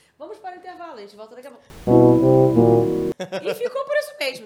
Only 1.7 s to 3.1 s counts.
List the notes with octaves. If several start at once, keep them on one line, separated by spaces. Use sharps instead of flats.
B2 G3 C4 E4
C3
A#2 D#3 F#3 A#3 D#4 F#4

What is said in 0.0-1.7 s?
Vamos para o intervalo, a gente volta daqui a pouco.